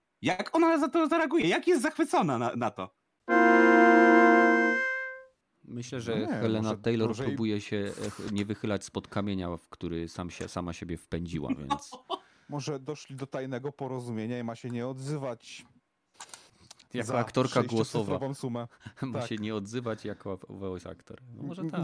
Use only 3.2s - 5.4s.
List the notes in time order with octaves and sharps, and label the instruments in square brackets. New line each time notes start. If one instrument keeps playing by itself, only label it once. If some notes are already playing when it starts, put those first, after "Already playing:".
[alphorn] A#3 [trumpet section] C4 F4 [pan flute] E4 [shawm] C5